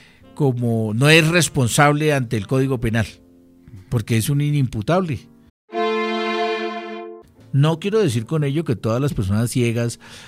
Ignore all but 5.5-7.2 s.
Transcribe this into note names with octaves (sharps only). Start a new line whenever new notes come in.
A3 F4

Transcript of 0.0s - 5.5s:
como, no es responsable ante el Código Penal, porque es un inimputable.